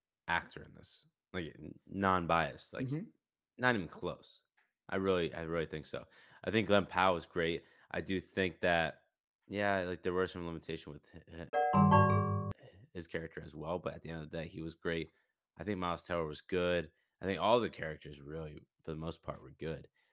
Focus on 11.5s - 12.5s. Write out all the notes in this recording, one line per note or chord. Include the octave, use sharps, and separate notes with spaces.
A#4 D5 F#5
G2 D#3 G3 G#4 A#5 C6
G#2 D5 B5 C#6
G#4